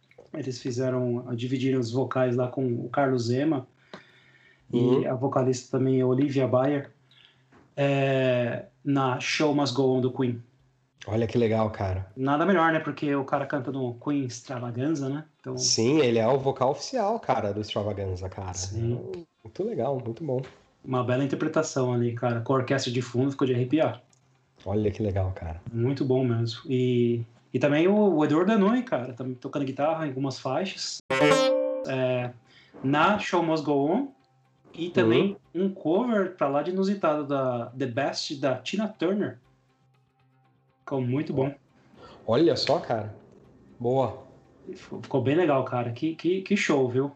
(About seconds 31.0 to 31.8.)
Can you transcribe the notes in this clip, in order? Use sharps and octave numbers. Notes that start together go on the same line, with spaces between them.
C3
D3
C4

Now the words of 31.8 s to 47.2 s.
É, na Show Must Go On. E também uhum. um cover pra lá de inusitado da The Best da Tina Turner. Ficou muito bom. Olha só, cara. Boa. Ficou bem legal, cara. Que, que, que show, viu?